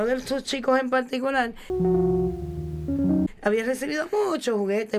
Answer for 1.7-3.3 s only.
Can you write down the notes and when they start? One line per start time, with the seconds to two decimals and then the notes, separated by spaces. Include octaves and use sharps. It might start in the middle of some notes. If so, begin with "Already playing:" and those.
Already playing: C2 F#4
1.80 F3
1.85 F#4
1.94 C2 F4
2.10 C2
2.26 D#2
2.41 D#2
2.57 D#2
2.73 D#2
2.88 F2 C#4
2.99 C#4
3.04 F#3
3.09 D#4